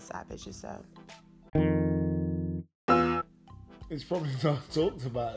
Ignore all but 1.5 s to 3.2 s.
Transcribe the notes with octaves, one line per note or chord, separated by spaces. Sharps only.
F2 D#3
E2 F4 E6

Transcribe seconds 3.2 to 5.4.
it's probably not talked about